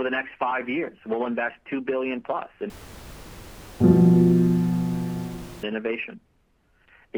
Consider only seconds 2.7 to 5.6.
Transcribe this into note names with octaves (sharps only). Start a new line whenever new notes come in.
B2 F3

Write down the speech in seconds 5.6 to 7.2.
innovation. A